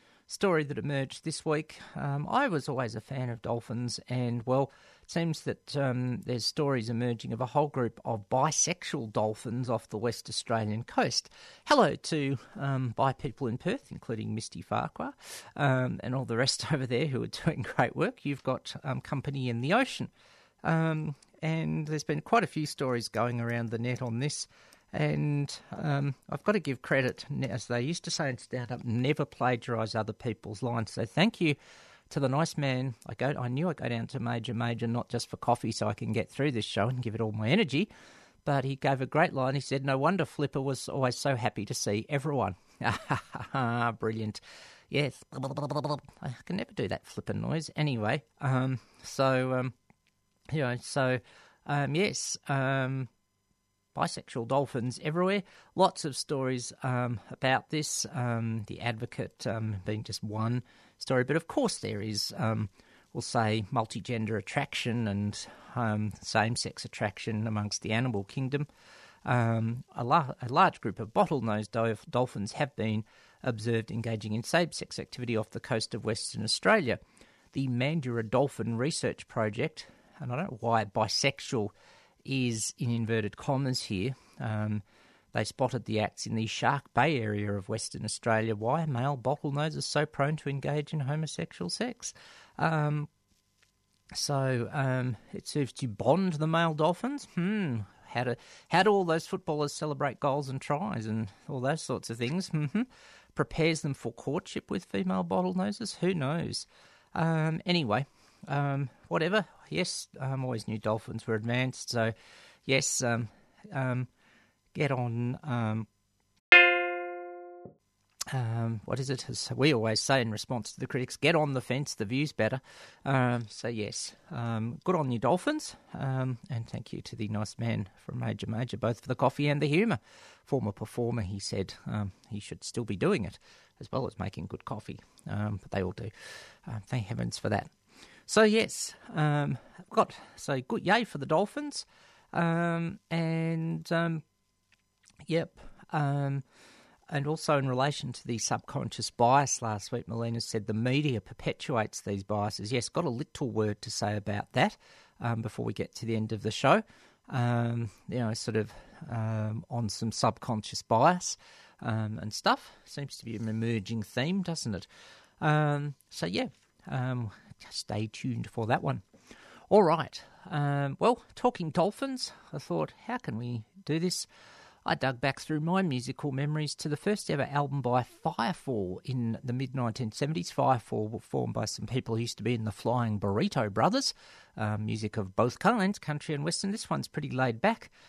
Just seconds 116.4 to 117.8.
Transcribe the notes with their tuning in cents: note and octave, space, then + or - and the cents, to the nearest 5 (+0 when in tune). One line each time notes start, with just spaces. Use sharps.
F4 +15 C5 +0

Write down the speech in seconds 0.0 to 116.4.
story that emerged this week. Um, I was always a fan of dolphins, and well, it seems that um, there's stories emerging of a whole group of bisexual dolphins off the West Australian coast. Hello to um, bi people in Perth, including Misty Farquhar, um, and all the rest over there who are doing great work. You've got um, company in the ocean. Um, and there's been quite a few stories going around the net on this. And um, I've got to give credit, as they used to say in stand up, never plagiarise other people's lines. So thank you to the nice man. I go. I knew I'd go down to Major Major not just for coffee, so I can get through this show and give it all my energy. But he gave a great line. He said, "No wonder Flipper was always so happy to see everyone." Brilliant. Yes, I can never do that flipper noise. Anyway, um, so um, you know, so um, yes, um, bisexual dolphins everywhere. Lots of stories um, about this. Um, the Advocate um, being just one story, but of course there is, um, we'll say, multigender attraction and um, same-sex attraction amongst the animal kingdom. Um, a, la- a large group of bottlenose dolph- dolphins have been observed engaging in same-sex activity off the coast of Western Australia. The Mandurah Dolphin Research Project, and I don't know why bisexual is in inverted commas here. Um, they spotted the acts in the Shark Bay area of Western Australia. Why male bottlenoses so prone to engage in homosexual sex? Um, so um, it serves to bond the male dolphins. Hmm. How do how do all those footballers celebrate goals and tries and all those sorts of things? hmm Prepares them for courtship with female bottlenoses. Who knows? Um, anyway, um, whatever. Yes, I um, always knew dolphins were advanced. So, yes, um, um, get on. Um,